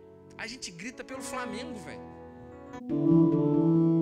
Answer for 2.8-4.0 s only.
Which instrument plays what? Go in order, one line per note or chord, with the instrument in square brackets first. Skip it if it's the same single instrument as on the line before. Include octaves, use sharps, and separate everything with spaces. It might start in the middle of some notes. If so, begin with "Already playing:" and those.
Already playing: [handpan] B3
[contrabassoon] D3 [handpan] E4
[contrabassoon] E3
[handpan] F3
[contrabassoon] D3
[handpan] A4
[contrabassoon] D3
[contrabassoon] E3 [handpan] E4
[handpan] B3